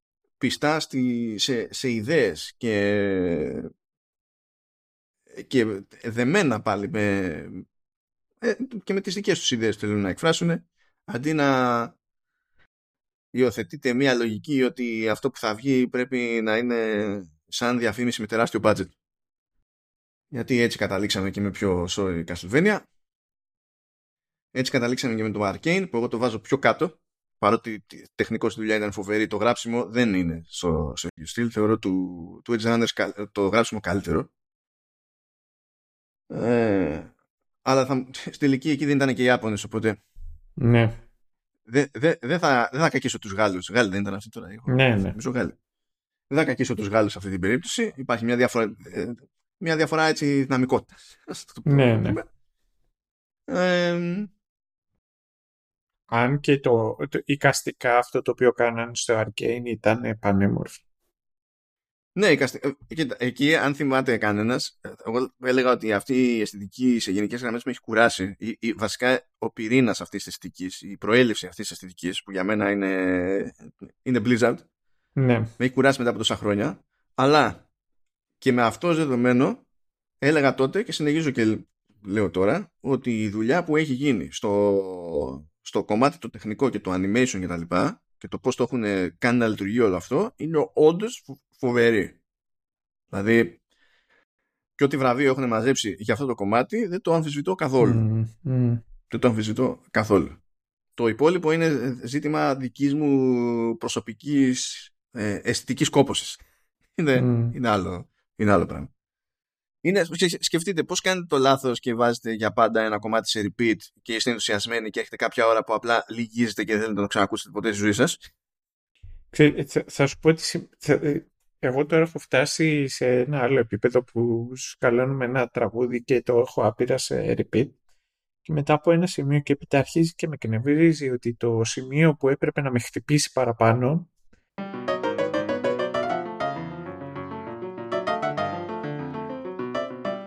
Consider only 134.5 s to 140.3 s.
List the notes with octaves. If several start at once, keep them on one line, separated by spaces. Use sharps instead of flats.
G3
B2
F#3 C#5 D#5
G#2 A#4 C5
D#3 B4 C#5
G#2 C5 D5
B3 B4 C#5
B2 B4 C#5
F#3 C5 D5
B2 D5 E5
F5
F3 E5 F#5
A3
C#3 D#5 F5
E2
F3
F#2
C#3
F#2
A3
A#2
F#3
A#2
F#3 D5 E5
A3 D#5 F5
D3 E5 F#5
G2 D#5 F5
F3
A3
D3
F2
A3
C4
F#3
B2
C4 D5 E5
B2
G3 D5 E5